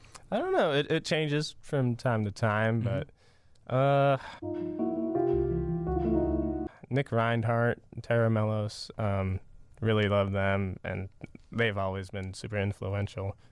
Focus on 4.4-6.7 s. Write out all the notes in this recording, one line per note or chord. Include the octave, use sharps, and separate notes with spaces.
G2 D#4 F4
F3
A#3 E4 F#4
A#3
C3 F4 G4
C2
E3
E3
C#2 F#4
F4
A3 E4
D#4 F4
C#2
A3